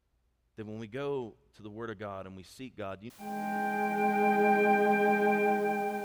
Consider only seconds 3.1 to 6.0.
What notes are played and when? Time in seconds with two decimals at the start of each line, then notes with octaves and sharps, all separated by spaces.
3.23 G#3 G5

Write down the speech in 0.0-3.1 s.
That when we go to the Word of God and we seek God, do you